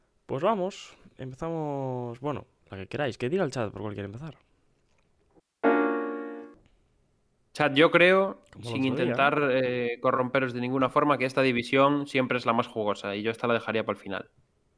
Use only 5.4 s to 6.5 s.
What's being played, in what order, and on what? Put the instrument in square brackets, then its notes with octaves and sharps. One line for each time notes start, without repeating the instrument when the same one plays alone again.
[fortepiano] A#3 C#4 D4 F4 F#4 A#4